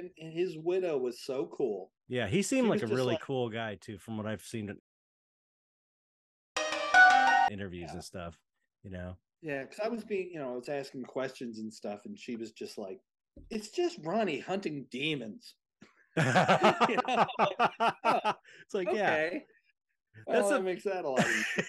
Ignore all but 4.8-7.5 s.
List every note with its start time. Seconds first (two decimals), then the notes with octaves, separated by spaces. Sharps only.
6.57 D#5
6.72 D5
6.94 F#5
7.10 C4
7.27 A#5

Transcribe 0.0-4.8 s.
And, and his widow was so cool. Yeah, he seemed like a really like, cool guy too, from what I've seen in